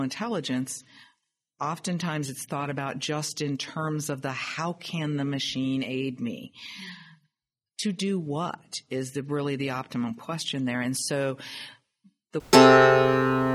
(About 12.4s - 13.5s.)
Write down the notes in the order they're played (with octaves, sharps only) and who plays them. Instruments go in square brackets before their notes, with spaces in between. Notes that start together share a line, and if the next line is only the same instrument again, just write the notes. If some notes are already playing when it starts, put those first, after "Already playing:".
[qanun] C3 C4 G#4 A4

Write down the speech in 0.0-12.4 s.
intelligence, oftentimes it's thought about just in terms of the how can the machine aid me? To do what is the, really the optimum question there. And so the